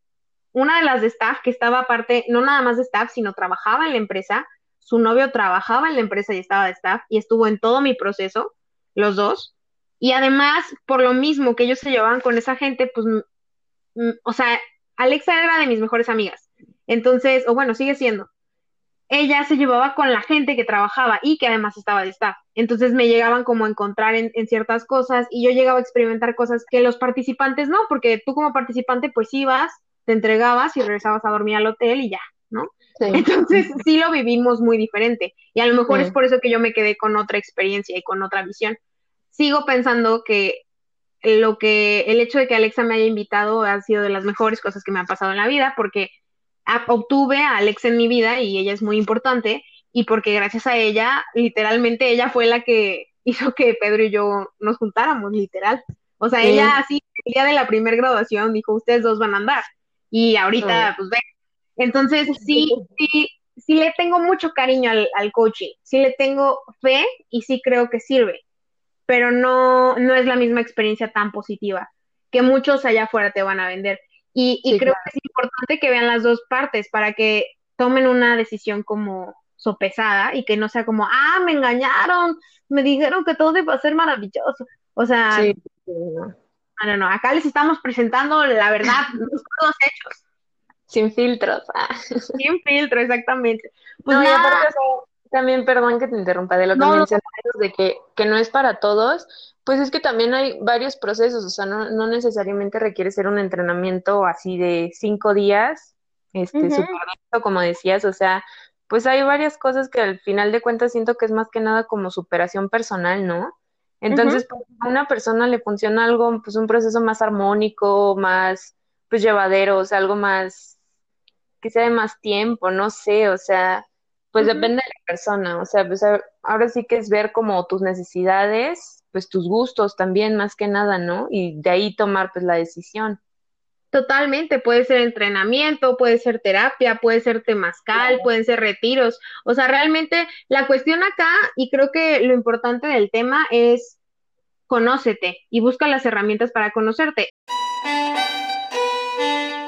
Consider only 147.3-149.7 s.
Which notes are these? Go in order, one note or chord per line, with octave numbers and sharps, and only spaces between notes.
B5
D4
G5
B4
D4